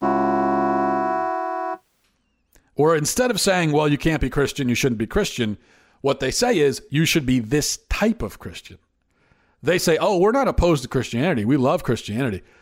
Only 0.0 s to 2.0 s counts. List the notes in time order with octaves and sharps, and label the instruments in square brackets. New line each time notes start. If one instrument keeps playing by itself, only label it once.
[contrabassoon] C#2 [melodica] E4 F#4